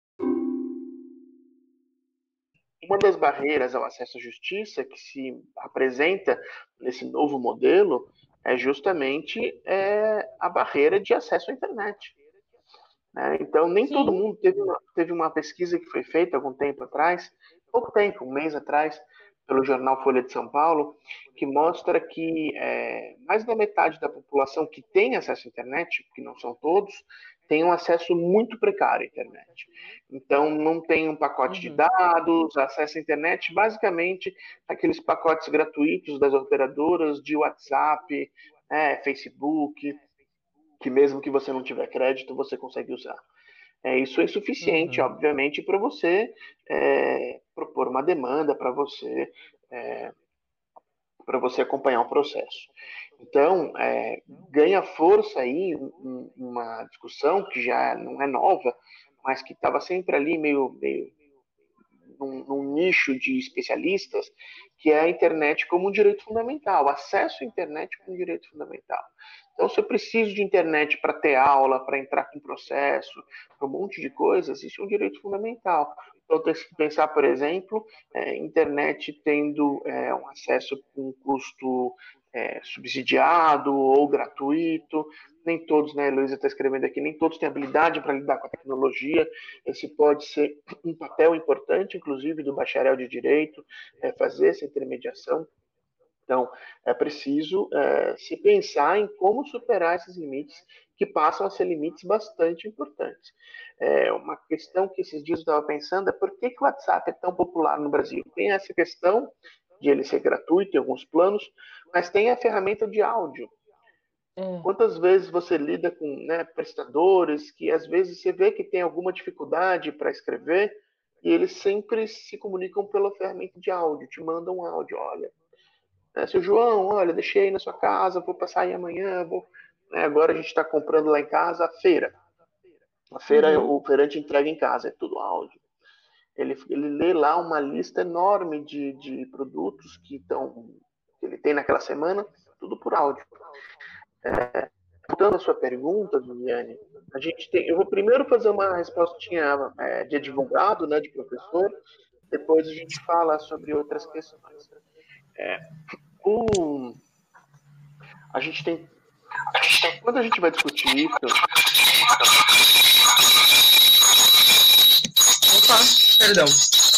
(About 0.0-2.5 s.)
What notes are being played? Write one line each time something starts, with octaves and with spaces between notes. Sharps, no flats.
C4 D4 E4 F4 G4